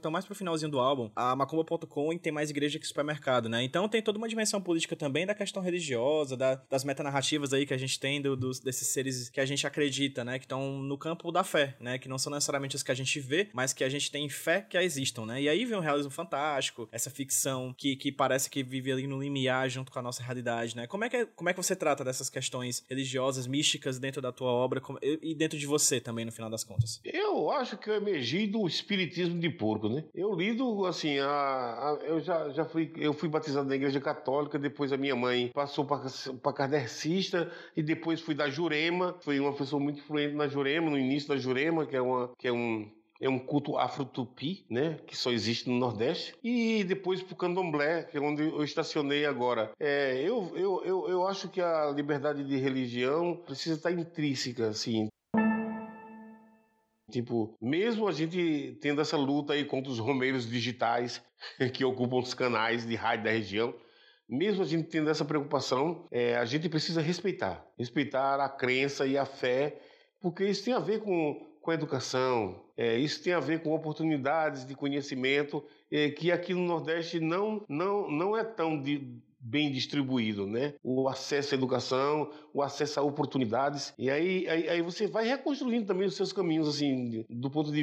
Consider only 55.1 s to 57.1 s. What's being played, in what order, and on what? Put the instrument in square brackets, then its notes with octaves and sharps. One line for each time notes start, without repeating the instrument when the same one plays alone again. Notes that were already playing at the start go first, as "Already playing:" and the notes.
[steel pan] A3 A5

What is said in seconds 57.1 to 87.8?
tipo, mesmo a gente tendo essa luta aí contra os romeiros digitais que ocupam os canais de rádio da região, mesmo a gente tendo essa preocupação, é, a gente precisa respeitar. Respeitar a crença e a fé, porque isso tem a ver com, com a educação, é, isso tem a ver com oportunidades de conhecimento é, que aqui no Nordeste não, não, não é tão de, bem distribuído, né? O acesso à educação, o acesso a oportunidades. E aí, aí, aí, você vai reconstruindo também os seus caminhos, assim, do ponto de